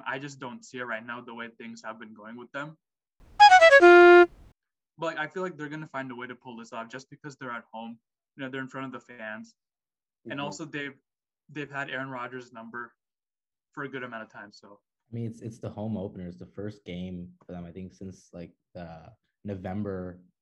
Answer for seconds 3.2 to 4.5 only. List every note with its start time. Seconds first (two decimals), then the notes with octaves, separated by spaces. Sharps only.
3.40 G#5
3.50 F#5
3.60 E5
3.71 C#5
3.81 F4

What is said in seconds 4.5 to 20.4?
But like, I feel like they're gonna find a way to pull this off just because they're at home. You know, they're in front of the fans, mm-hmm. and also they've they've had Aaron Rodgers' number for a good amount of time. So I mean, it's it's the home opener. It's the first game for them. I think since like uh, November